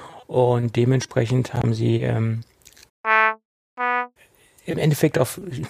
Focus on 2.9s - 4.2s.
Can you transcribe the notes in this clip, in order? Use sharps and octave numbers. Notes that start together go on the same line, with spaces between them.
A3
B3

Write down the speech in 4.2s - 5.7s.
im Endeffekt auf,